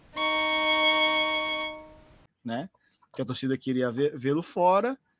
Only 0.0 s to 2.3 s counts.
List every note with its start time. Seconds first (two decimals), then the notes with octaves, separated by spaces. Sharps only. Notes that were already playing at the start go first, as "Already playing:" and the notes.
0.16 D#4 C#6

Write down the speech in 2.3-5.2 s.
né? Que a torcida queria vê-lo fora